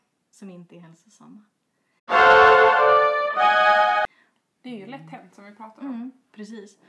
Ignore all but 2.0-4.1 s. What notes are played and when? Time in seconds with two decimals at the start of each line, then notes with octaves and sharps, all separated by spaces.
2.11 A4 C5 C#5 F5 F#5 A5
2.77 D5
3.36 D#5 F#5 G#5